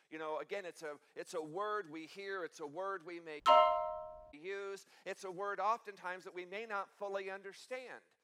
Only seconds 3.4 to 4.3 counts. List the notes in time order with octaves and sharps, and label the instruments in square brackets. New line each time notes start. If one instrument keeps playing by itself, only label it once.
[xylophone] D#5 F5 A#5 C6 E6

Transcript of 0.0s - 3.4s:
You know, again, it's a, it's a word we hear, it's a word we may